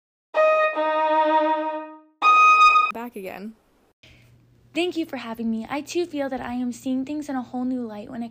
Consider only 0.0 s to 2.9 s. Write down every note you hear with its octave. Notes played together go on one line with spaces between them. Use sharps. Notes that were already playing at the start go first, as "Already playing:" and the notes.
D#5
D#4
D#6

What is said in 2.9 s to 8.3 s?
back again. Thank you for having me. I too feel that I am seeing things in a whole new light when it